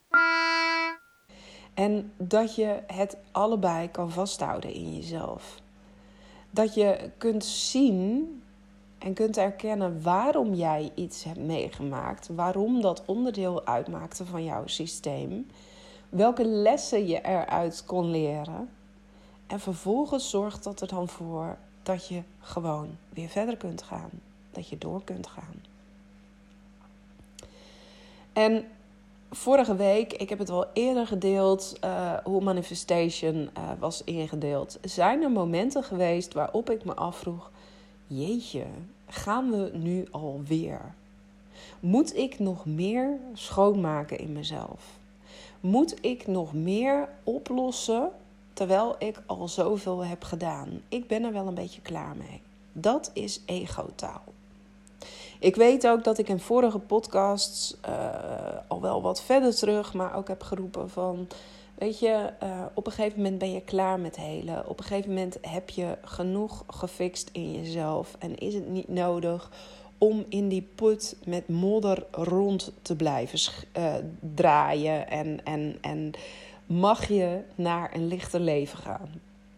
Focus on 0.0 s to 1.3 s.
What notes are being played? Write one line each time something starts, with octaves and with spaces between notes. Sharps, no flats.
E4 F6